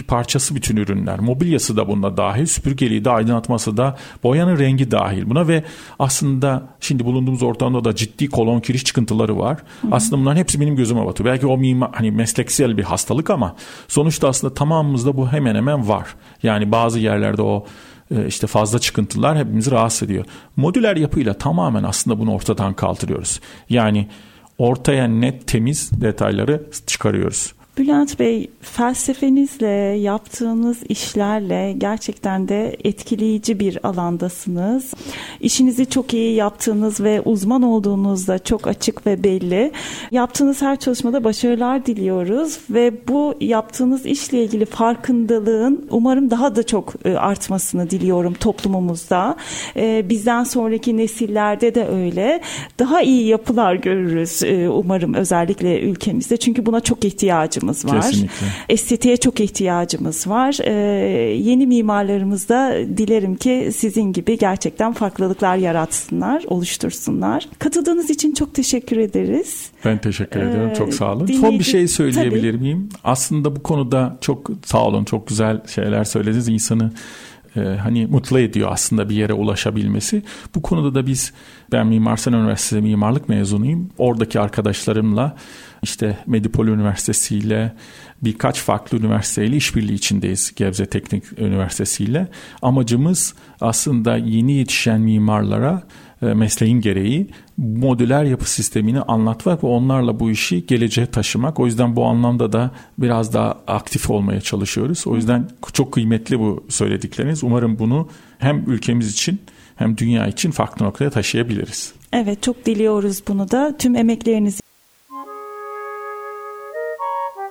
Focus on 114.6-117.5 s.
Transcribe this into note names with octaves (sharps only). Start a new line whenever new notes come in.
C#4 C6
G#4 C#5
A#4 D#5
C#5 A#5 B5 C#6
G4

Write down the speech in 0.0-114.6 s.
parçası bütün ürünler. Mobilyası da bunda dahil, süpürgeliği de aydınlatması da, boyanın rengi dahil buna ve aslında şimdi bulunduğumuz ortamda da ciddi kolon kiriş çıkıntıları var. Hı hı. Aslında bunların hepsi benim gözüme batıyor. Belki o mimar hani mesleksel bir hastalık ama sonuçta aslında tamamımızda bu hemen hemen var. Yani bazı yerlerde o e, işte fazla çıkıntılar hepimizi rahatsız ediyor. Modüler yapıyla tamamen aslında bunu ortadan kaldırıyoruz. Yani ortaya net temiz detayları çıkarıyoruz. Bülent Bey, felsefenizle, yaptığınız işlerle gerçekten de etkileyici bir alandasınız. İşinizi çok iyi yaptığınız ve uzman olduğunuz da çok açık ve belli. Yaptığınız her çalışmada başarılar diliyoruz ve bu yaptığınız işle ilgili farkındalığın umarım daha da çok e, artmasını diliyorum toplumumuzda. E, bizden sonraki nesillerde de öyle. Daha iyi yapılar görürüz e, umarım özellikle ülkemizde. Çünkü buna çok ihtiyacımız ihtiyacımız var. Kesinlikle. Estetiğe çok ihtiyacımız var. Ee, yeni mimarlarımız da dilerim ki sizin gibi gerçekten farklılıklar yaratsınlar, oluştursunlar. Katıldığınız için çok teşekkür ederiz. Ben teşekkür ediyorum. Ee, Çok sağ olun. dinleyici- Son bir şey söyleyebilir Tabii. miyim? Aslında bu konuda çok sağ olun. Çok güzel şeyler söylediniz. İnsanı e, hani mutlu ediyor aslında bir yere ulaşabilmesi. Bu konuda da biz ben Mimar Sinan Üniversitesi mimarlık mezunuyum. Oradaki arkadaşlarımla işte Medipol Üniversitesi ile birkaç farklı üniversiteyle işbirliği içindeyiz Gebze Teknik Üniversitesi ile. Amacımız aslında yeni yetişen mimarlara e, mesleğin gereği modüler yapı sistemini anlatmak ve onlarla bu işi geleceğe taşımak. O yüzden bu anlamda da biraz daha aktif olmaya çalışıyoruz. O yüzden çok kıymetli bu söyledikleriniz. Umarım bunu hem ülkemiz için hem dünya için farklı noktaya taşıyabiliriz. Evet çok diliyoruz bunu da. Tüm emekleriniz